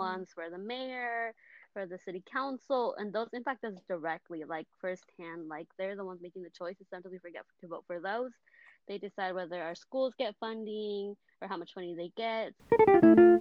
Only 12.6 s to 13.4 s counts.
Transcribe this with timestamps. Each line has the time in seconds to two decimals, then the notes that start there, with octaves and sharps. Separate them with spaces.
12.72 A#4
12.79 A4
12.87 G4
12.94 F4
13.02 A3 E4
13.18 F4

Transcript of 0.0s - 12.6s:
ones for the mayor, for the city council, and those impact us directly, like firsthand. Like they're the ones making the choices. Sometimes we forget to vote for those. They decide whether our schools get funding or how much money they get.